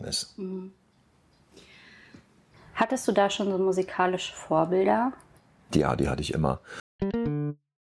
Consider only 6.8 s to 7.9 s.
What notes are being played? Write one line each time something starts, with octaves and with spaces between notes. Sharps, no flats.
G3
A#3
D3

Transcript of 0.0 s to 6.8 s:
ist. Mhm. Hattest du da schon so musikalische Vorbilder? Ja, die hatte ich immer.